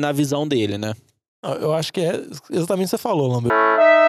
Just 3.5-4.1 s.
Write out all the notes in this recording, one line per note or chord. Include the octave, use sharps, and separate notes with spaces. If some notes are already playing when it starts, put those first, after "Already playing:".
Already playing: A3 C#4 E4
D#4 E5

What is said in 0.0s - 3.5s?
na visão dele, né? Eu acho que é exatamente o que você falou, Lamba.